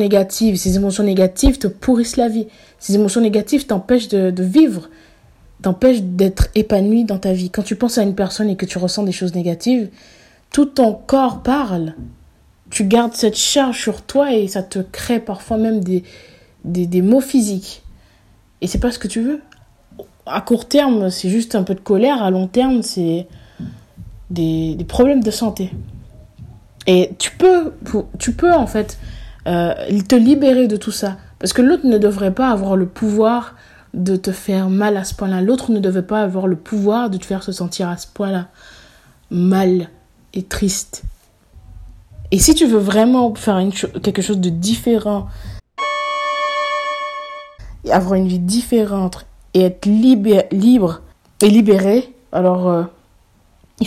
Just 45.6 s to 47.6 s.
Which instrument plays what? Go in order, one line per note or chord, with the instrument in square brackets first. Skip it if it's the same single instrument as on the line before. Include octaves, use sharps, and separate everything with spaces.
[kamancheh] D5 C#6